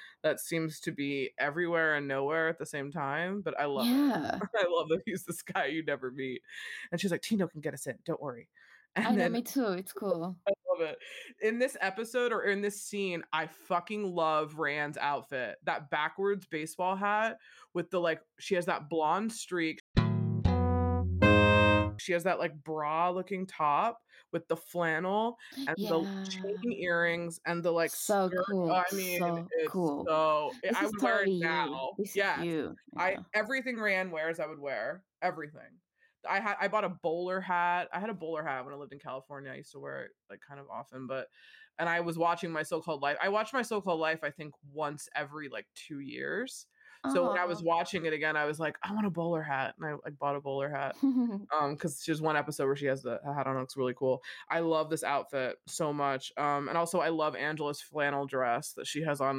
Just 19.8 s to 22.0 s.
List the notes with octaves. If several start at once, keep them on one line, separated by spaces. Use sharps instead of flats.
A2 D#3 F#3
F2 F#3 B3
G#2 D#4 C5